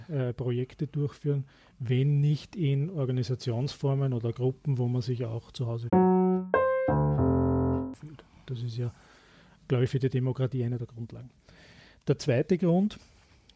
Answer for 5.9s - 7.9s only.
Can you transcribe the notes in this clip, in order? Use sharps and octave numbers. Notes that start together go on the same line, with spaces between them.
F#3
C5
D2
F1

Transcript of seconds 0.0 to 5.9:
äh, Projekte durchführen, wenn nicht in Organisationsformen oder Gruppen, wo man sich auch zu Hause